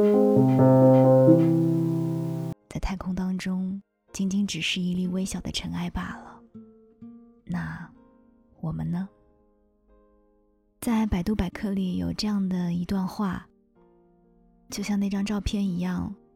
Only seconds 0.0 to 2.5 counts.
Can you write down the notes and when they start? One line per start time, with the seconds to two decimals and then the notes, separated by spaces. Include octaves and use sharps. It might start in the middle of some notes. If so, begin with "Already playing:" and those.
Already playing: G#3
0.14 C4
0.36 C3
0.59 C3
0.81 C4
1.04 C4
1.27 E3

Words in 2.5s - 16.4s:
在太空当中仅仅只是一粒微小的尘埃罢了。那我们呢？在百度百科里有这样的一段话，就像那张照片一样。